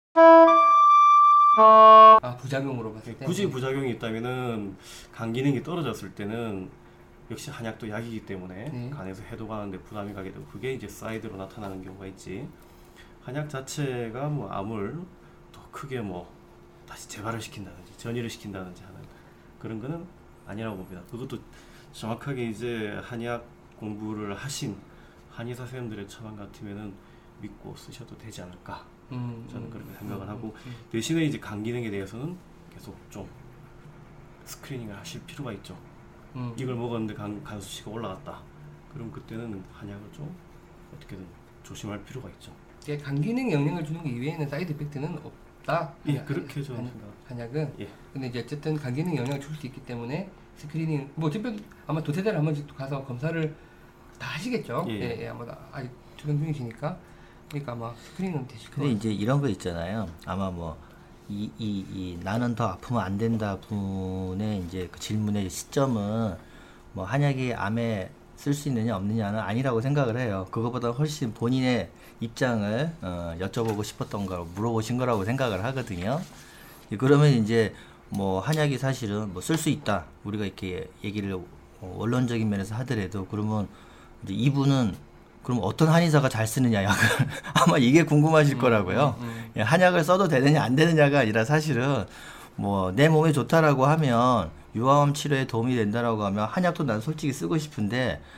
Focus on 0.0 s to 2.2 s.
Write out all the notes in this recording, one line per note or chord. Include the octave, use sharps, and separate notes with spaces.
E4
D6
A3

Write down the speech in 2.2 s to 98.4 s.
아 부작용으로 봤을 때. 굳이 부작용이 있다면은 간 기능이 떨어졌을 때는 역시 한약도 약이기 때문에 네. 간에서 해독 하는데 부담이 가게 되고 그게 이제 사이드로 나타나는 경우가 있지 한약 자체가 뭐 암을 더 크게 뭐 다시 재발을 시킨다든지 전이를 시킨다든지 하는 그런 거는 아니라고 봅니다. 그것도 정확하게 이제 한약 공부를 하신 한의사 선생님들의 처방 같으면은 믿고 쓰셔도 되지 않을까 음, 저는 음, 그렇게 생각을 음, 하고 음, 대신에 이제 간 기능에 대해서는 계속 좀 screening을 하실 필요가 있죠. 음. 이걸 먹었는데 간, 간 수치가 올라갔다. 그럼 그때는 한약을 좀 어떻게든 조심할 필요가 있죠. 이게 간 기능 영향을 주는 것 이외에는 side effect는 없다. 예, 한약- 그렇게 저는 한약- 생각. 한약은. 예. 근데 이제 어쨌든 간 기능 영향을 줄 수 있기 때문에 screening 뭐 어쨌든 아마 달에 한 번씩 또 가서 검사를 다 하시겠죠. 예. 예, 예, 아마 다 아직 투병 중이시니까. 그러니까 아마 스크린은 되실 근데 거예요. 이제 이런 거 있잖아요. 아마 뭐, 이, 이, 이, 나는 더 아프면 안 된다 분의 이제 그 질문의 시점은 뭐, 한약이 암에 쓸 수 있느냐 없느냐는 아니라고 생각을 해요. 그거보다 훨씬 본인의 입장을 어, 여쭤보고 싶었던 거 물어보신 거라고 생각을 하거든요. 예, 그러면 이제 뭐 한약이 사실은 뭐 쓸 수 있다. 우리가 이렇게 얘기를 어, 원론적인 면에서 하더라도 그러면 이제 이분은 그럼 어떤 한의사가 잘 쓰느냐 약을 아마 이게 궁금하실 거라고요. 예, 한약을 써도 되느냐 안 되느냐가 아니라 사실은 뭐 내 몸에 좋다라고 하면 유화암 치료에 도움이 된다라고 하면 한약도 난 솔직히 쓰고 싶은데